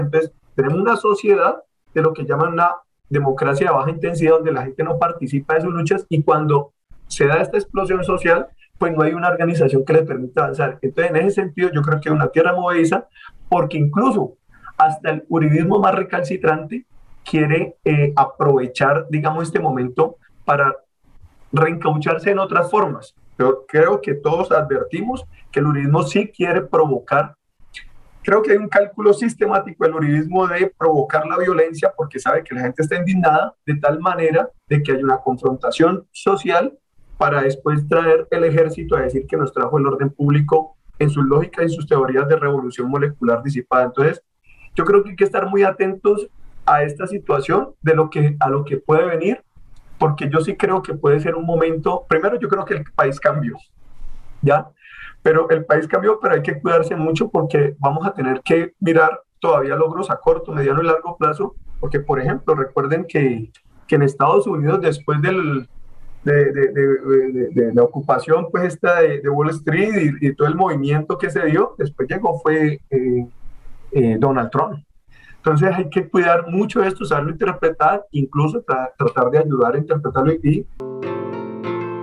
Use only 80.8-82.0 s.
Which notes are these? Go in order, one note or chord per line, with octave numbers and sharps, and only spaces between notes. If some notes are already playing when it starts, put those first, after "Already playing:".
Already playing: C3 A3
A2 F3 A3 C5
A#4
A#2 F3 A3
C5